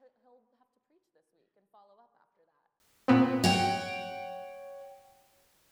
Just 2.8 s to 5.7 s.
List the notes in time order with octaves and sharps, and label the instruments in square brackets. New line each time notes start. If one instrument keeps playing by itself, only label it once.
[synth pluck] A#2 B3 C4
[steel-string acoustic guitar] C#5 F#5 G5